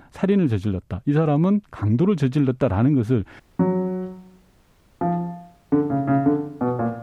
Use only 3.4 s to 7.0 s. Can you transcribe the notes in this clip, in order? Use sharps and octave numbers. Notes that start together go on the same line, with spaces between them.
F#3
F3
D3
C#3
C#3
D3
B2
A#2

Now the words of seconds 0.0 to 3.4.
살인을 저질렀다. 이 사람은 강도를 저질렀다라는 것을